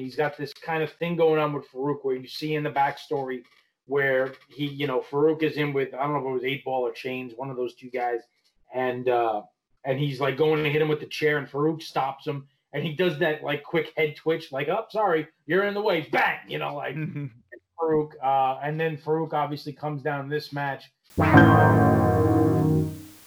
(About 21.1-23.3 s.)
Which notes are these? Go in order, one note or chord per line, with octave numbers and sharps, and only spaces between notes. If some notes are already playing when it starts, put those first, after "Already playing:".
F#2 A2 D#3
A1 G6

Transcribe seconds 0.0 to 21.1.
He's got this kind of thing going on with Faarooq where you see in the backstory where he, you know, Faarooq is in with I don't know if it was eight ball or chains, one of those two guys, and uh, and he's like going to hit him with the chair, and Faarooq stops him, and he does that like quick head twitch, like, "Oh, sorry, you're in the way," bang, you know, like Faarooq, uh, and then Faarooq obviously comes down in this match